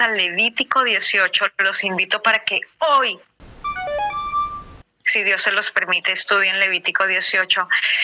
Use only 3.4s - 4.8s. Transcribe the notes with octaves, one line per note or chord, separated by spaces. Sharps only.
D6
F#5
D5
G#5
D6